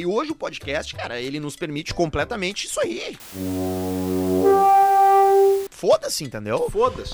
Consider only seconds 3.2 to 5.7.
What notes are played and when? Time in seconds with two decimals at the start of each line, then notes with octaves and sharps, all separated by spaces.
3.35 F#2
4.43 G4